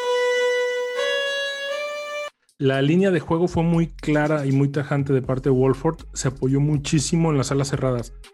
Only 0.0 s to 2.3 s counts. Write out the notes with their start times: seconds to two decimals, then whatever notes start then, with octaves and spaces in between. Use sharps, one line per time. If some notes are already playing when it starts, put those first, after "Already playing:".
Already playing: B4
0.96 C#5
1.70 D5